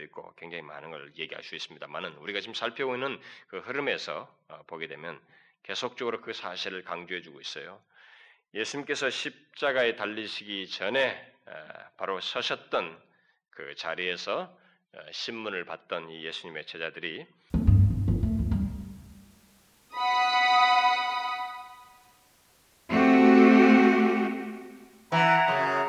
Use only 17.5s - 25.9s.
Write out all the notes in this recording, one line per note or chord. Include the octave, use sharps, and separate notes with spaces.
A3
G2
E1
G1
A3
D2
G3
F#5 B5 D#6
A3 C4 F#4 G4
E3 E5 F#5 A#5
F#2 C#3